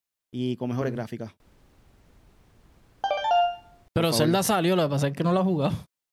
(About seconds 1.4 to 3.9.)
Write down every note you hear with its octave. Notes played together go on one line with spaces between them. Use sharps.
G5
D5
G5
A5
F5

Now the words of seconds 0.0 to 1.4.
y con mejores gráficas.